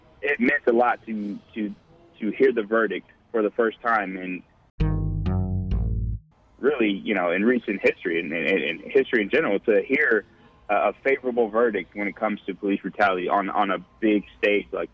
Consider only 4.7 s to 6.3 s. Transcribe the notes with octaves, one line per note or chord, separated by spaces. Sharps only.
G1 D#3
F#2
A1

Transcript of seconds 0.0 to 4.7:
it meant a lot to to to hear the verdict for the first time in